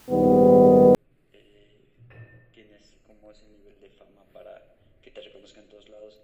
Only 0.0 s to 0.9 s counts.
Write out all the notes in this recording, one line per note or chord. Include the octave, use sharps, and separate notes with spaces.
A#1 G#2 D#3 G3 B3